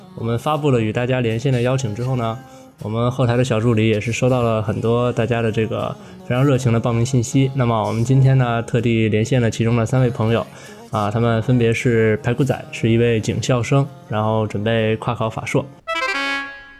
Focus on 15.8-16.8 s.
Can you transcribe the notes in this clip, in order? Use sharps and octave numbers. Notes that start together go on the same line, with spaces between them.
E5
E4
C5
G4
C#4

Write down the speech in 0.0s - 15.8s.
我们发布了与大家连线的邀请之后呢，我们后台的小助理也是收到了很多大家的这个非常热情的报名信息。那么我们今天呢，特地连线了其中的三位朋友，啊，他们分别是排骨仔，是一位警校生，然后准备跨考法硕，